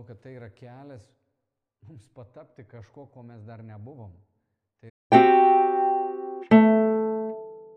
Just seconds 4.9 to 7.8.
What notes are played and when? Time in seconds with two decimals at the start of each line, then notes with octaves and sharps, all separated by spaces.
5.12 C4 F#4 G4 G5
6.51 A3